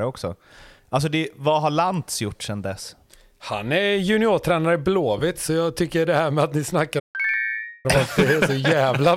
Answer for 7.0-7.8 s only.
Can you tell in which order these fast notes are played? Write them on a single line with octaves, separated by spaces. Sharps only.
G6 C#7 A6 D7 A#6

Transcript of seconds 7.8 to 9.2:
om att det är så jävla